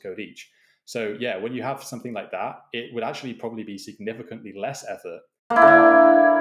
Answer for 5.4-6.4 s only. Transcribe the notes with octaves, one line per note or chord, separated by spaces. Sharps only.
A#3
E4
D3
E4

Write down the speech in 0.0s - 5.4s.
code each. So yeah, when you have something like that, it would actually probably be significantly less effort